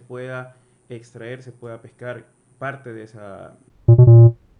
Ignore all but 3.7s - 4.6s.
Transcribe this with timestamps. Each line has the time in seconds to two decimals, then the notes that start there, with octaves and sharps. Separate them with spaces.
3.88 A#2
3.98 B2
4.07 A#2